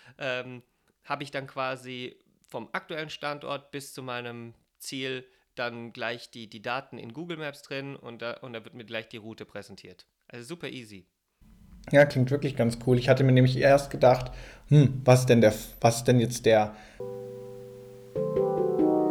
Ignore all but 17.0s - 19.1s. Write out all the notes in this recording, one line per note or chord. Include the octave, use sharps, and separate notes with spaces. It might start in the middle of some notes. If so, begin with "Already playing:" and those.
Already playing: B2 A3 G4 B4
D#3 F#3 A3 A4 C5
G4 B4
F#4 A4
D#4 F#4